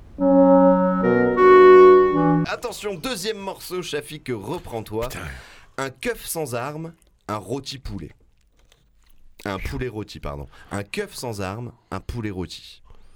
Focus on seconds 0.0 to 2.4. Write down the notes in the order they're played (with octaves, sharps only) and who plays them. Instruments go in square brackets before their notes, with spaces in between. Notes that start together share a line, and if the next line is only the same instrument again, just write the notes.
[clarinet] F#3 [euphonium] C#4
[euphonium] B2 [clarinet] A#4
[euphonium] G2 [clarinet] F#4
[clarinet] E3 [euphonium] D4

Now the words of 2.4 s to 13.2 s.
Attention, deuxième morceau, Shafik, reprends-toi. Un keuf sans armes, un rôti poulet. Un poulet rôti, pardon. Un keuf sans armes, un poulet rôti.